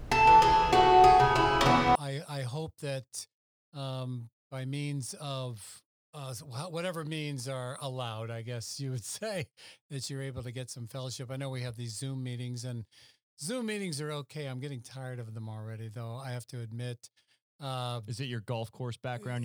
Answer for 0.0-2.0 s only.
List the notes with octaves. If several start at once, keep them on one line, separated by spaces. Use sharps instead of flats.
A4
E3
G#4
A3 F#4
G#4
C#3
E4
C#4
E3 B3